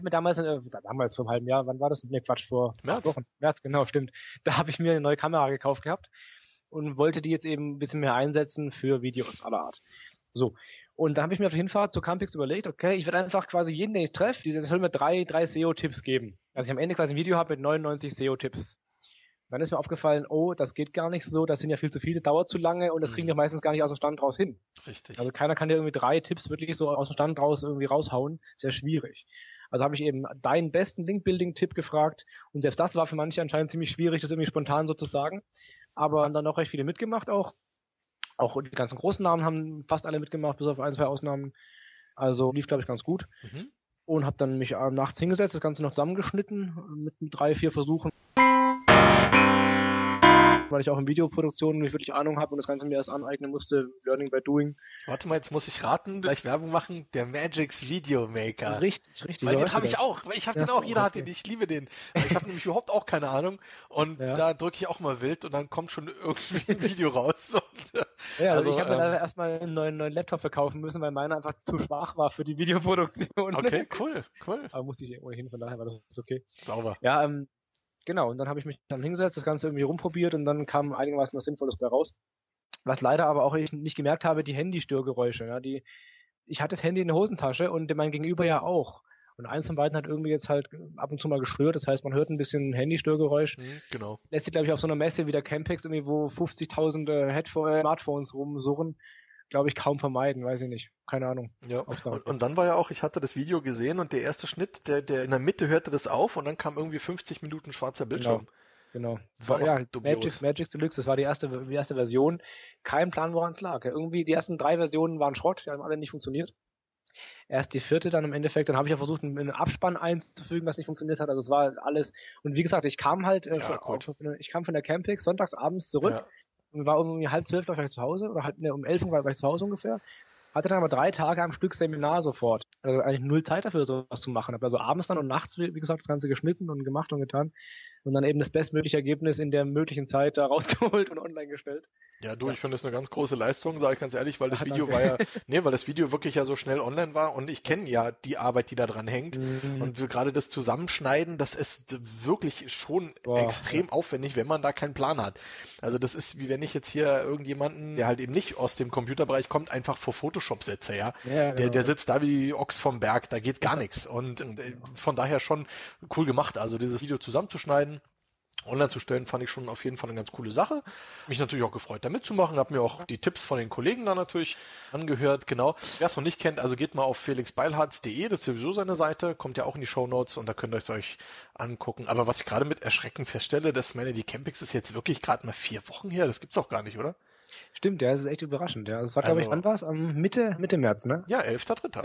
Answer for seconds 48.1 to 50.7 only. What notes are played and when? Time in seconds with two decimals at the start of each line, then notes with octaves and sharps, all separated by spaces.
48.37 C4 B5 C7
48.88 C#2 F#2 A#2 G3 D#5
49.32 G2 C4 D7 D#7
50.22 C2 D#4 F4 B5